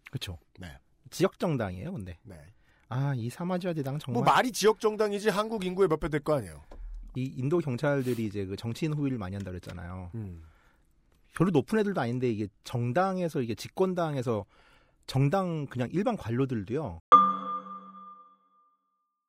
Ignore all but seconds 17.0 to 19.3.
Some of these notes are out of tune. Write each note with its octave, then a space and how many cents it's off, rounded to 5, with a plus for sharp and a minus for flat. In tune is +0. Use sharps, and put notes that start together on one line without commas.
D6 +35